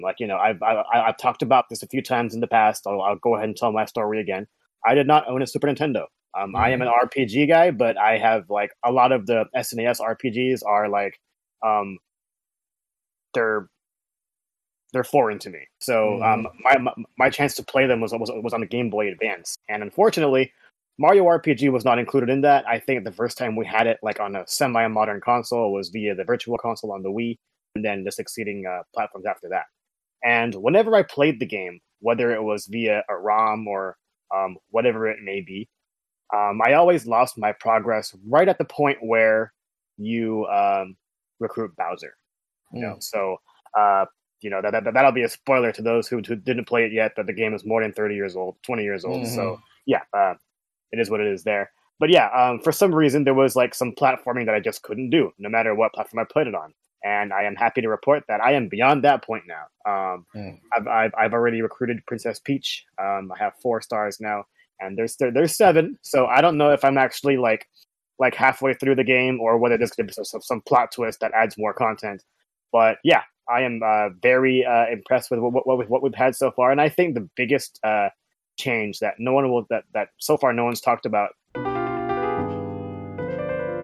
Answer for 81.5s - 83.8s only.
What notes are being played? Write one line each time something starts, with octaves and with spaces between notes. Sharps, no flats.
B2 B3 D4 B4
G4
F4
F4
F4
G4
B4
G#4
G2 D#3 B3 D4
D3 F3 B3 D4 B4
C5
D5
C5
B4
F4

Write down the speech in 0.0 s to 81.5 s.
Like, you know, I've, I, have talked about this a few times in the past. I'll, I'll, go ahead and tell my story again. I did not own a Super Nintendo. Um, mm-hmm. I am an mm-hmm. RPG guy, but I have, like, a lot of the SNES RPGs are, like, um, they're they're foreign to me. So mm. um, my, my, my chance to play them was, was was on the Game Boy Advance, and unfortunately, Mario RPG was not included in that. I think the first time we had it like on a semi-modern console was via the Virtual Console on the Wii, and then the succeeding uh, platforms after that. And whenever I played the game, whether it was via a ROM or um, whatever it may be, um, I always lost my progress right at the point where you um, recruit Bowser. You know, mm. so uh, you know that, that that'll be a spoiler to those who, who didn't play it yet that the game is more than 30 years old 20 years old mm-hmm. so yeah uh, it is what it is there but yeah um, for some reason there was like some platforming that i just couldn't do no matter what platform i played it on and I am happy to report that I am beyond that point now. Um, Mm. I've, I've I've already recruited Princess Peach. Um, I have four stars now, and there's there, there's seven. So I don't know if I'm actually like like halfway through the game or whether there's going to be some, some plot twist that adds more content. But yeah, I am uh, very uh, impressed with what, what, what we've had so far, and I think the biggest uh, change that no one will that that so far no one's talked about